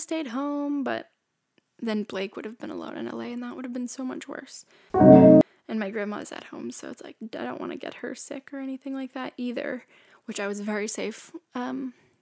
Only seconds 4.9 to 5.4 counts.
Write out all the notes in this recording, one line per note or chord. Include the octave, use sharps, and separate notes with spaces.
F#4
C3 F#3 A3 D#4
D#4